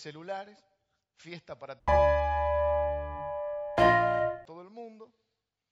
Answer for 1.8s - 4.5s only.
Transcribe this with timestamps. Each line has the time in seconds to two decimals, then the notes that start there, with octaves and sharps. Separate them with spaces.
1.88 D2 D5 G#5 B5
3.78 A#1 F4 D#5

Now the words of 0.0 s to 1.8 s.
celulares, fiesta para